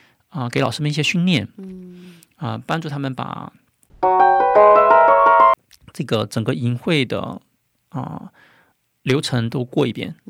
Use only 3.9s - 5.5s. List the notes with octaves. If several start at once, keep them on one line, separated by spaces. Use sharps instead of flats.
F#3
G5
B4
G#3
E5
A#4
C#5
A#4
C6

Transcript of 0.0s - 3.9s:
啊、给老师们一些训练，嗯啊、帮助他们把